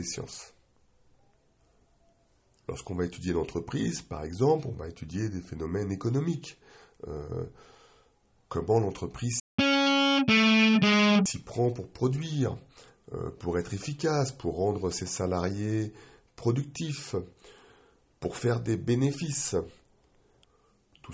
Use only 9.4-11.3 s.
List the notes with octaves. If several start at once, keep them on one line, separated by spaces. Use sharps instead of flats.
C#4
A3
G#3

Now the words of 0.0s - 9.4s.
sciences. Lorsqu'on va étudier l'entreprise, par exemple, on va étudier des phénomènes économiques. Euh, comment l'entreprise